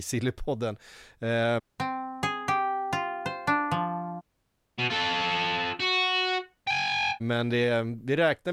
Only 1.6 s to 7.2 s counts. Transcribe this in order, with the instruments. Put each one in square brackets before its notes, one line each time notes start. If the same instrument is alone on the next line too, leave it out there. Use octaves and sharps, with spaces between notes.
[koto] C4
G#4
G4
F4
C5
D4
F3
[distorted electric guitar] B2
F4 A4
F#4
G5 G#5